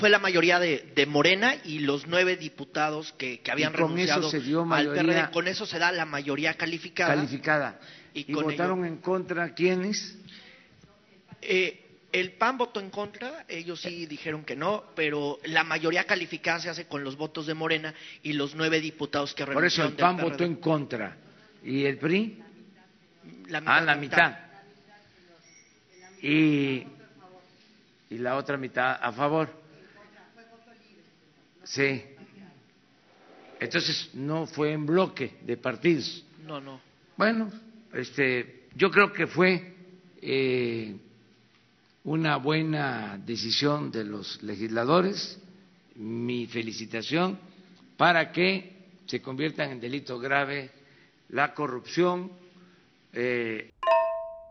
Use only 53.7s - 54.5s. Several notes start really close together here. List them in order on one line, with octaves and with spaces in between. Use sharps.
C6 E5 A#5